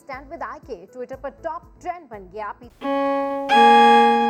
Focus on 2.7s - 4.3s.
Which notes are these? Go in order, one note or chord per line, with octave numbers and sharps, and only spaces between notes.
C#4
A#3 G#5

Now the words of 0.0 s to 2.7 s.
stand with I K Twitter per top trend بن گیا۔ پی